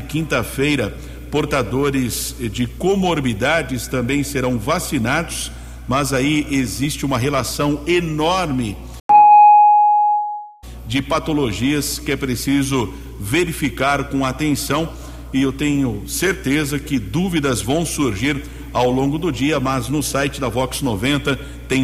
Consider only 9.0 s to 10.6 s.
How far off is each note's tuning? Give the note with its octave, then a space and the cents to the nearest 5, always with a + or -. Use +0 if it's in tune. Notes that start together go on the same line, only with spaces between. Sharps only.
G#5 +10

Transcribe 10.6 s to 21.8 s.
de patologias que é preciso verificar com atenção e eu tenho certeza que dúvidas vão surgir ao longo do dia, mas no site da Vox 90 tem